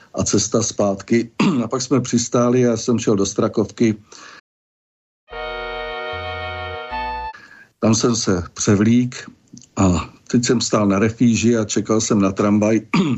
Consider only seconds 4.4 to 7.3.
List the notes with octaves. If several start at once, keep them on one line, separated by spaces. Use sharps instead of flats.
F1 B2 F#4 A#4 D#5
F2
A#1 B3 A5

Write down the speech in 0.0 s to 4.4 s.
a cesta zpátky. A pak jsme přistáli a já jsem šel do Strakovky,